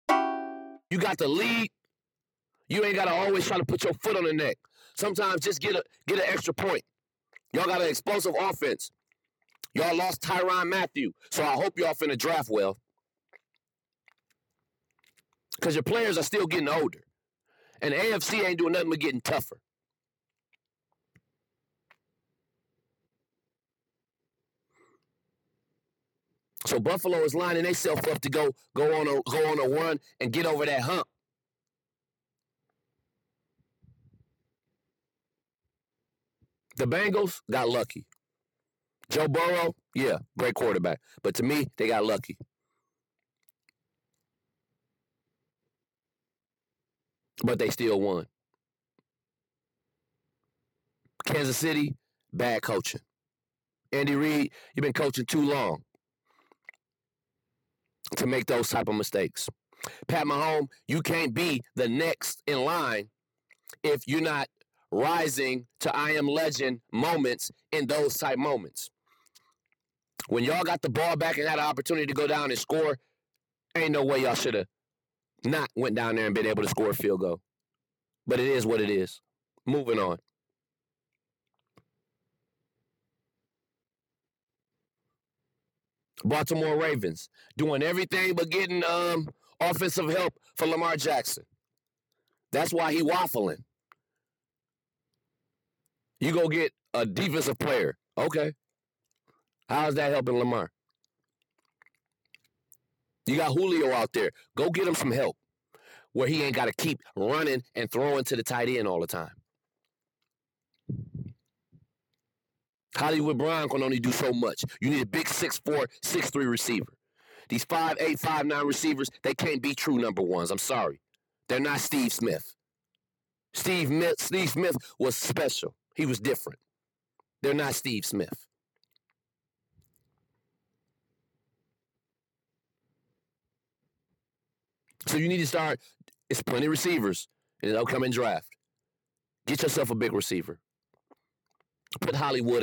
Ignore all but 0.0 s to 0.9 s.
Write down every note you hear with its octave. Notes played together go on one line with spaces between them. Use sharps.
C#4 E4 F#4 G4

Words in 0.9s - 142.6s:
you got the lead, you ain't gotta always try to put your foot on the neck. Sometimes just get a get an extra point. Y'all got an explosive offense. Y'all lost Tyrann Mathieu, so I hope y'all finna draft well. Because your players are still getting older. And AFC ain't doing nothing but getting tougher. So Buffalo is lining themselves up to go go on a go on a run and get over that hump. The Bengals got lucky. Joe Burrow, yeah, great quarterback. But to me, they got lucky. But they still won. Kansas City, bad coaching. Andy Reid, you've been coaching too long to make those type of mistakes. Pat Mahomes, you can't be the next in line if you're not rising to I am legend moments in those type moments. When y'all got the ball back and had an opportunity to go down and score, ain't no way y'all should have not went down there and been able to score a field goal. But it is what it is. Moving on. Baltimore Ravens doing everything but getting um, offensive help for Lamar Jackson. That's why he waffling. You go get a defensive player. Okay. How's that helping Lamar? You got Julio out there. Go get him some help where he ain't got to keep running and throwing to the tight end all the time. Hollywood Brown can only do so much. You need a big 6'4, 6'3 receiver. These 5'8, 5'9 receivers, they can't be true number ones. I'm sorry. They're not Steve Smith. Steve, Smith, Steve Smith was special. He was different. They're not Steve Smith. So you need to start. It's plenty of receivers in the upcoming draft. Get yourself a big receiver. Put Hollywood